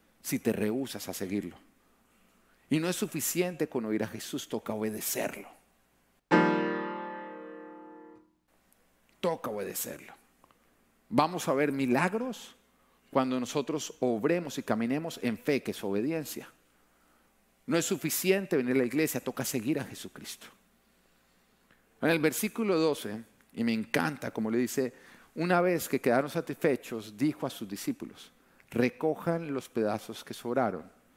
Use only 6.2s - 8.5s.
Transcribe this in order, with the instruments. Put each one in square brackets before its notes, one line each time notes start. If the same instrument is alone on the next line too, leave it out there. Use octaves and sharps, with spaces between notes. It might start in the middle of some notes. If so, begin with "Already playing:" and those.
[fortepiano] D#3 F3 G3 A#3